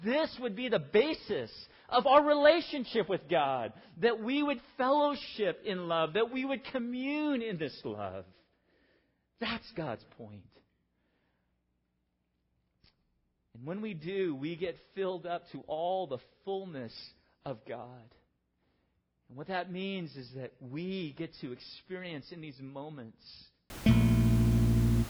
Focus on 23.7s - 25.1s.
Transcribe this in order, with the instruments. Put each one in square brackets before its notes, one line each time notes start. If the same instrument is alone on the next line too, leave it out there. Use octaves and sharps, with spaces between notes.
[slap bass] A#1 A#2 A3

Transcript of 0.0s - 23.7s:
this would be the basis of our relationship with God, that we would fellowship in love, that we would commune in this love. That's God's point. And when we do, we get filled up to all the fullness of God. And what that means is that we get to experience in these moments